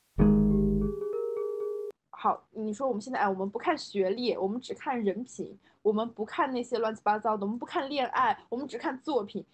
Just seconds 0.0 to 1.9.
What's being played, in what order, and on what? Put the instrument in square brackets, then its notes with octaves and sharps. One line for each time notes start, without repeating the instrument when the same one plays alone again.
[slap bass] G1 G2 D#3 G#3 [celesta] G#4
[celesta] G4
G#4
G#4
A#4
G#4
G#4